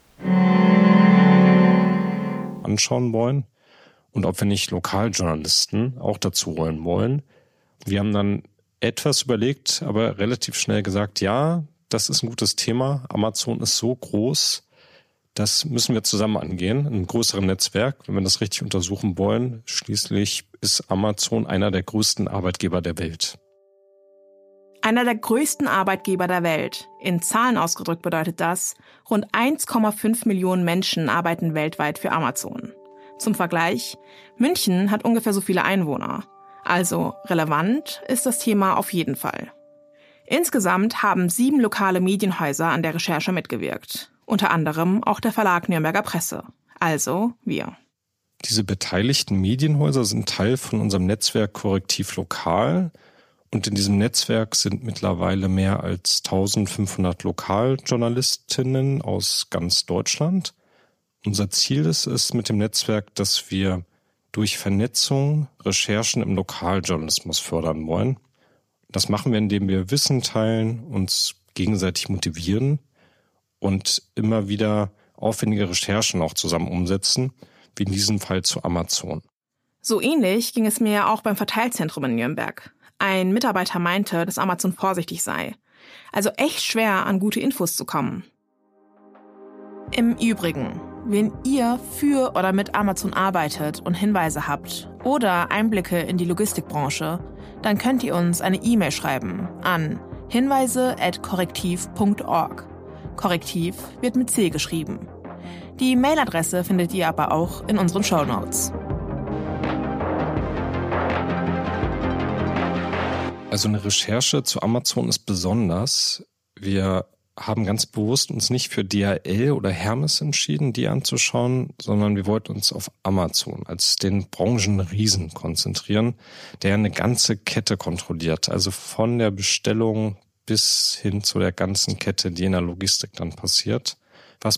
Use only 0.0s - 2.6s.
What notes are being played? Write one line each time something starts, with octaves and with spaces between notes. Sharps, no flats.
D3 F#3 G#3 B3 C4